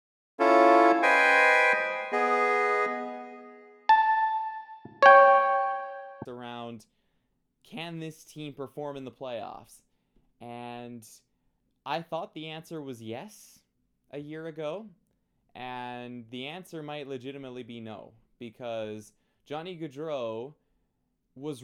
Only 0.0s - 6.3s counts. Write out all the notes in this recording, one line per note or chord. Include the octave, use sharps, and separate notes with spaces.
C#4 E4 F4 A4
B4 C5 D#5 G5 G#5
B3 G#4 D#5
A5
C#5 G5